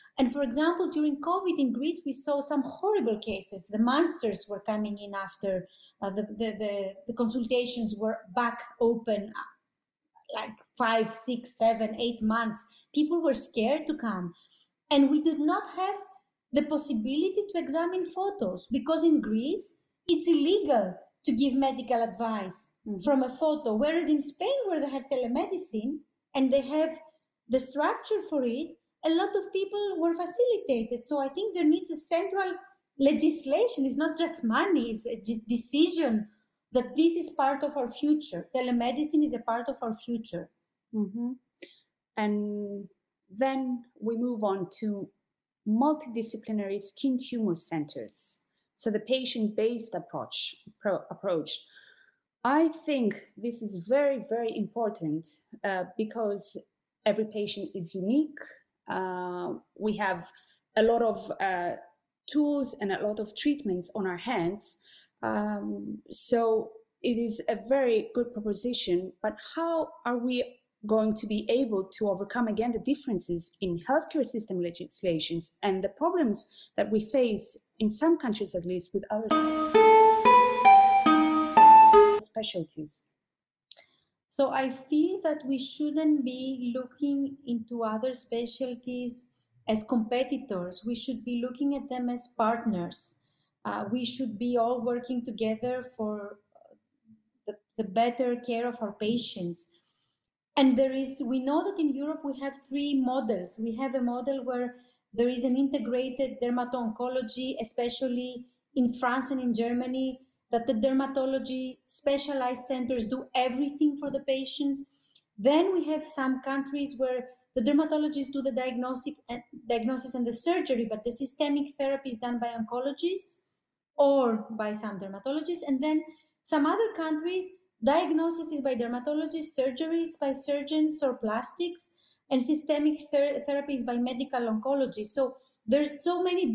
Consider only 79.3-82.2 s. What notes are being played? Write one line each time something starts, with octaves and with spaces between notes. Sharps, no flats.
D#4
A4
B4
G5
D#4
A5
G#4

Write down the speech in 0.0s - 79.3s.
And for example, during COVID in Greece, we saw some horrible cases. The monsters were coming in after uh, the, the, the, the, consultations were back open, uh, like five, six, seven, eight months. People were scared to come. And we did not have the possibility to examine photos because in Greece, it's illegal to give medical advice mm-hmm. from a photo. Whereas in Spain, where they have telemedicine and they have the structure for it, a lot of people were facilitated. So I think there needs a central legislation. It's not just money, it's a decision that this is part of our future. Telemedicine is a part of our future. Mm-hmm. And then we move on to multidisciplinary skin tumor centers. So the patient-based approach, pro- approach. I think this is very, very important uh, because every patient is unique. Uh, we have a lot of uh, tools and a lot of treatments on our hands. Um, so it is a very good proposition. But how are we going to be able to overcome again the differences in healthcare system legislations and the problems that we face in some countries, at least, with other